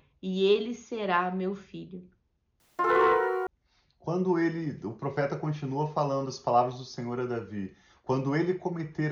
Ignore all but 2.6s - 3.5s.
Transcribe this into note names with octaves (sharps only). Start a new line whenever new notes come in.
F4
A4
B4
F#4
A#4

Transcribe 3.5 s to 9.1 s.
Quando ele, o profeta continua falando as palavras do Senhor a Davi, quando ele cometer